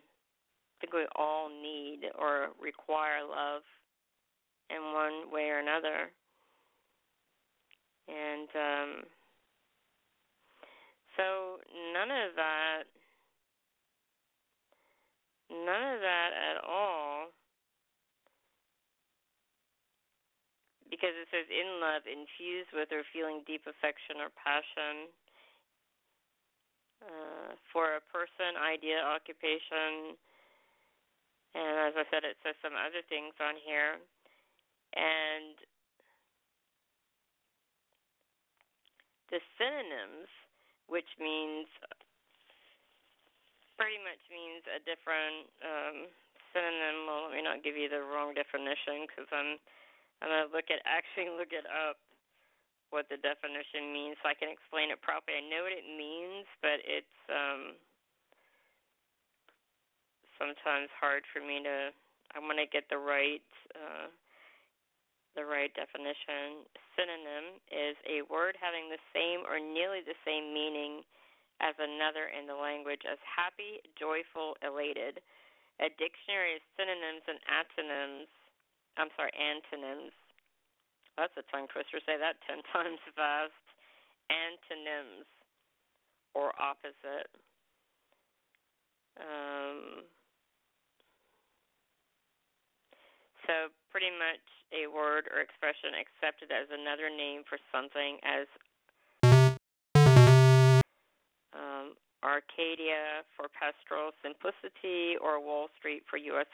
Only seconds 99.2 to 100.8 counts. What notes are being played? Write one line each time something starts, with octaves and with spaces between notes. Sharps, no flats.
B2
C3
D3
C3
B2
C3